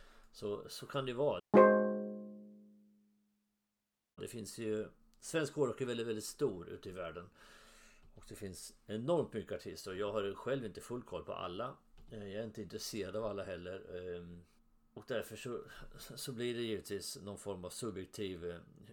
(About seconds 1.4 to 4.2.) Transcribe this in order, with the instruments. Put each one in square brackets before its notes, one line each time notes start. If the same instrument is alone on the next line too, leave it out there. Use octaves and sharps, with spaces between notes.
[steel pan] G#3 F#4 C5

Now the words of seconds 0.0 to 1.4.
Så, så kan det vara.